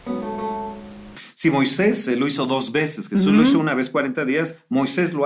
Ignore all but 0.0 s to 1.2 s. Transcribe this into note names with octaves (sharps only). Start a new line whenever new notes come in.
G#2 F#3 B3 C#4
A3
A3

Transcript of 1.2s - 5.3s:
Si Moisés lo hizo dos veces, Jesús lo hizo una vez 40 días, Moisés lo